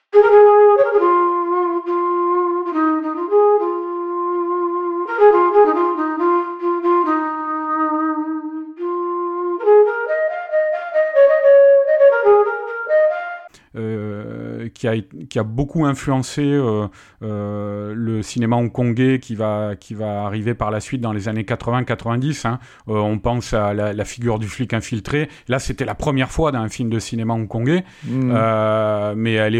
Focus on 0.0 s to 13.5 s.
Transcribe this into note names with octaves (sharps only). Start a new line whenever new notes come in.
G#4
A#4
G#4
C#5
A#4
G#4
F4
F4
F4
D#4
D#4
F4
G#4
F4
A#4
G#4
F4
G#4
D#4
F4
D#4
F4
F4
F4
D#4
F4
A#4
G#4
A#4
D#5
F5
D#5
F5
D#5
C#5
D#5
C#5
D#5
C#5
A#4
G#4
A#4
A#4
D#5
F5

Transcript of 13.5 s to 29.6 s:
euh, qui, a, qui a beaucoup influencé euh, euh, le cinéma hongkongais qui va, qui va arriver par la suite dans les années 80-90. Hein. On pense à la, la figure du flic infiltré. Là, c'était la première fois dans un film de cinéma hongkongais, euh, mais elle est